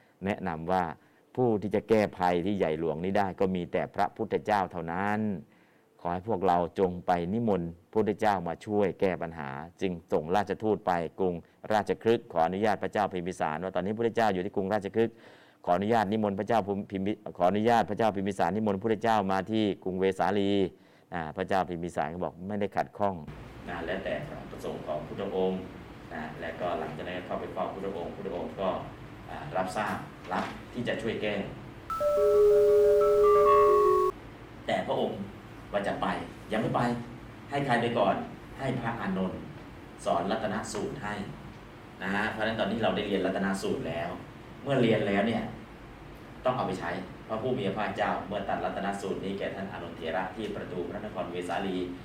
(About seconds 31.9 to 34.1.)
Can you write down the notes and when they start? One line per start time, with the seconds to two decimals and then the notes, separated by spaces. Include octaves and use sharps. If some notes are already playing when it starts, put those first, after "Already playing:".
Already playing: E6
32.00 D5
32.17 G#4
32.34 G#4
32.51 D5
32.68 G#4
32.84 D5
33.01 G#4 E6
33.18 G#4
33.24 D6
33.35 D5
33.45 C#6
33.52 G#4
33.68 F#4
33.85 F#4